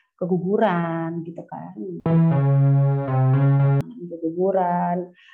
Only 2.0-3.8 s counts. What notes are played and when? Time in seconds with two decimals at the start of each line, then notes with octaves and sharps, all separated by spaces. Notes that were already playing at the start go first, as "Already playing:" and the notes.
2.06 E3
2.31 C#3
3.07 C3
3.33 C#3
3.59 C#3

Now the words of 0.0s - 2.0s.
keguguran gitu kan,